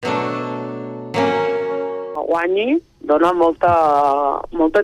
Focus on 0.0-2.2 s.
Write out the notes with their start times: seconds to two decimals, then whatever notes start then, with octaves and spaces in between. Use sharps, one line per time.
0.03 B2 F#3 A3 D4
1.14 F#3 A#3 C#4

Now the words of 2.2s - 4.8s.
guanyi dona molta, molta